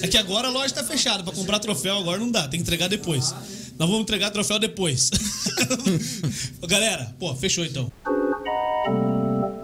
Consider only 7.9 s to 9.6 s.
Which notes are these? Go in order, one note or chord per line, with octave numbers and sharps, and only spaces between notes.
C#4 D4 F#4 G#4 B4 C5
D#5 F#5 A#5 B5
C3 G3 A3 A#3 C4 A4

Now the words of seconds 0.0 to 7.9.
É que agora a loja tá fechada. Pra comprar troféu agora não dá. Tem que entregar depois. Nós vamos entregar troféu depois. Ô, Galera, pô, fechou então.